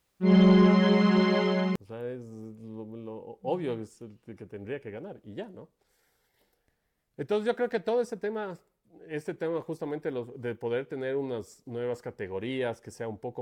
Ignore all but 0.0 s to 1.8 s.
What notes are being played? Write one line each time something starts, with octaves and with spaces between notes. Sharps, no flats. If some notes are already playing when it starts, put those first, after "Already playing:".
F#3 G#3 C6